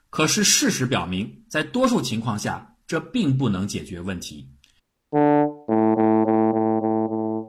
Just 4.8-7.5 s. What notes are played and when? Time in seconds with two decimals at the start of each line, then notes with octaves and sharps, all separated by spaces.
5.14 D3
5.69 A2
5.97 A2
6.26 A2
6.53 A2
6.81 A2
7.09 A2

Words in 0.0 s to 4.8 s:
可是事实表明，在多数情况下，这并不能解决问题。